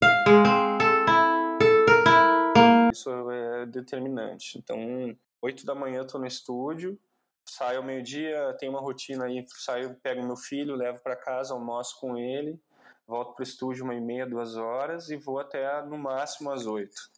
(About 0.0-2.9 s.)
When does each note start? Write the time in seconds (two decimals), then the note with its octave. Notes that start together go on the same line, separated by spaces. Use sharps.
0.02 F5
0.26 G#3
0.45 C4
0.80 A4
1.07 E4
1.60 A4
1.87 A#4
2.06 E4
2.55 A#3